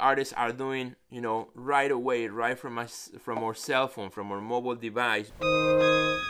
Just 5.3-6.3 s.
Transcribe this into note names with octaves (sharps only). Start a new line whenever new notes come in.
D#3 C5 D#6
D#6 G#6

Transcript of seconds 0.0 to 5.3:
artists are doing, you know, right away, right from us, from our cell phone, from our mobile device.